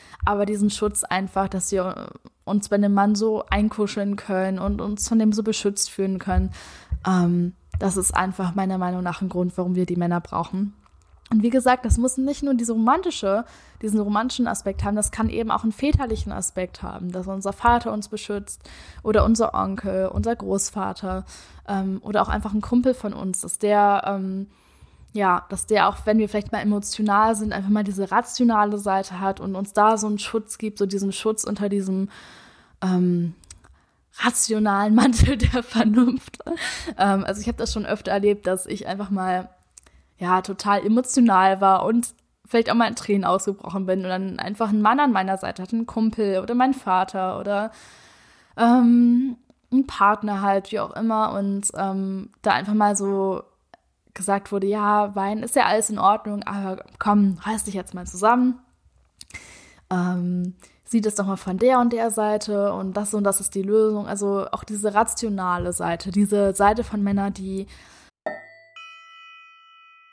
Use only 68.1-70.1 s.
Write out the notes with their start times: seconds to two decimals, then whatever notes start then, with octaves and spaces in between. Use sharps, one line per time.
68.26 E5 B6
68.76 E6 D#7 F#7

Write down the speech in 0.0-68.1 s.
aber diesen Schutz einfach, dass wir uns bei dem Mann so einkuscheln können und uns von dem so beschützt fühlen können. Ähm, das ist einfach meiner Meinung nach ein Grund, warum wir die Männer brauchen. Und wie gesagt, das muss nicht nur diese romantische, diesen romantischen Aspekt haben, das kann eben auch einen väterlichen Aspekt haben, dass unser Vater uns beschützt oder unser Onkel, unser Großvater ähm, oder auch einfach ein Kumpel von uns, dass der, ähm, ja, dass der auch, wenn wir vielleicht mal emotional sind, einfach mal diese rationale Seite hat und uns da so einen Schutz gibt, so diesen Schutz unter diesem ähm, rationalen Mantel der Vernunft. ähm, also ich habe das schon öfter erlebt, dass ich einfach mal ja, total emotional war und vielleicht auch mal in Tränen ausgebrochen bin und dann einfach einen Mann an meiner Seite hatte, einen Kumpel oder mein Vater oder ähm, ein Partner halt, wie auch immer und ähm, da einfach mal so gesagt wurde, ja, Wein ist ja alles in Ordnung, aber komm, reiß dich jetzt mal zusammen. Ähm, sieh das doch mal von der und der Seite und das und das ist die Lösung. Also auch diese rationale Seite, diese Seite von Männern, die